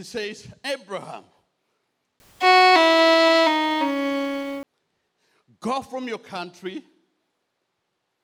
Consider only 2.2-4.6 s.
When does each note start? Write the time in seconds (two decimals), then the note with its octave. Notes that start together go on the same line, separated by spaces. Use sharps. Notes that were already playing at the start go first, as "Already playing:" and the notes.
2.42 F#4
2.76 E4
3.47 D#4
3.81 C#4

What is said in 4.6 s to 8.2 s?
go from your country,